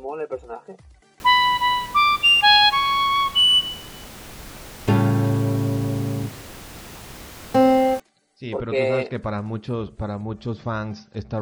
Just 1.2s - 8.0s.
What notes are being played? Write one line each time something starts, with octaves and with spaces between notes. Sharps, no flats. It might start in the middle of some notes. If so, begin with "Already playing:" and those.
B5
B5
D6
F7
G#5
C#6
F#7
A2 C#3 G3 C#4 F4 A4
C4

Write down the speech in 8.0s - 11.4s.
Sí, pero tú sabes que para muchos, para muchos fans Star